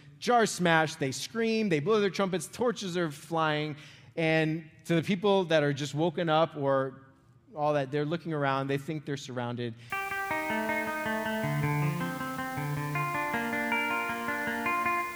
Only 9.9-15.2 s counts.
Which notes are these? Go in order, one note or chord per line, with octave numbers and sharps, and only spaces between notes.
G4
G4
D#4
A3
D#4
D#4
A3
A3
D3
D3
F3
C4
C4
C4
D3
D3
F4
D4
A#3
D4
A#4
F4
A#3
D4
A#3
F4
F4